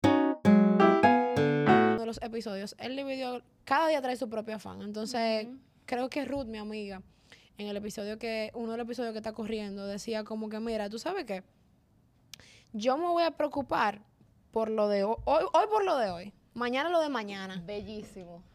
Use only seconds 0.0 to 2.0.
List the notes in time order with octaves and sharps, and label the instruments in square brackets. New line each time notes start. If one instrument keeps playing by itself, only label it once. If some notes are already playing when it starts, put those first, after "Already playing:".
[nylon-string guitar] C#4 D#4 F#4
F#3 G#3
[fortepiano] E4 G4
[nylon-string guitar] B3 [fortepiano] F5 G#5
[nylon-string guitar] D3
[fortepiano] A2 F#4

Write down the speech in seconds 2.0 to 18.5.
de los episodios, él dividió, cada día trae su propio afán. Entonces, creo que Ruth, mi amiga, en el episodio que, uno de los episodios que está corriendo, decía como que, mira, ¿tú sabes qué? Yo me voy a preocupar por lo de hoy, hoy, hoy por lo de hoy, mañana lo de mañana. Bellísimo.